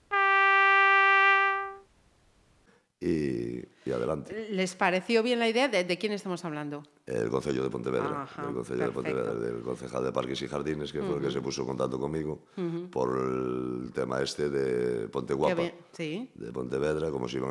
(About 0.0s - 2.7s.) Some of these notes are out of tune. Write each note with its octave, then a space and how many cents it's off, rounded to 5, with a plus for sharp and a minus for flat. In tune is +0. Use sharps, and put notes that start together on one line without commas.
G4 +0